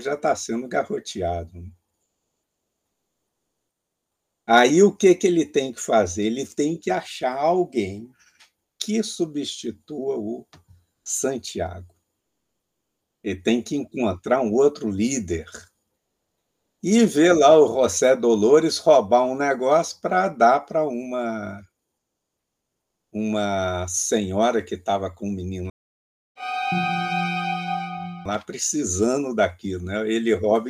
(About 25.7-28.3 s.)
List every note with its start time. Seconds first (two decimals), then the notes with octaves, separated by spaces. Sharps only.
26.40 F#5 G5 D#6
26.72 F3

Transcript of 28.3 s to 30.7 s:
lá precisando daquilo, né? Ele rouba